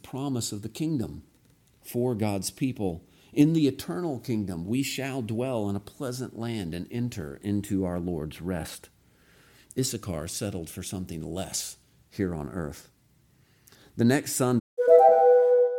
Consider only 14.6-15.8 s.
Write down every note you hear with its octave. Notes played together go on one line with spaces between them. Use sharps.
B4
E5
G5
B4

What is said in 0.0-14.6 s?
promise of the kingdom for God's people. In the eternal kingdom, we shall dwell in a pleasant land and enter into our Lord's rest. Issachar settled for something less here on earth. The next son